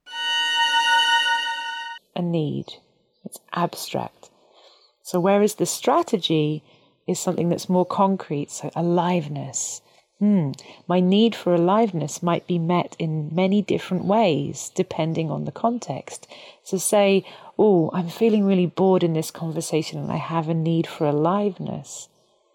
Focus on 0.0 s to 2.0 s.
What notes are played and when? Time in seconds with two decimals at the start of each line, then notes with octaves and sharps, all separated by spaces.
0.12 A#5 F#6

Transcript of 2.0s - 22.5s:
a need. It's abstract. So whereas the strategy is something that's more concrete, so aliveness. Hmm. My need for aliveness might be met in many different ways depending on the context. So say, oh, I'm feeling really bored in this conversation and I have a need for aliveness